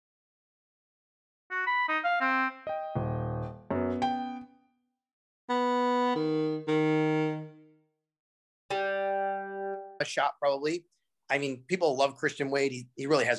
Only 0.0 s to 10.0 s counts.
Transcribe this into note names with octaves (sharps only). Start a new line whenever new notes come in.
F#4
B5
D#4
F5
C4
D#5 G5
D#1
F#2 B3 C#4
G5
B3
D#3
D#3
G3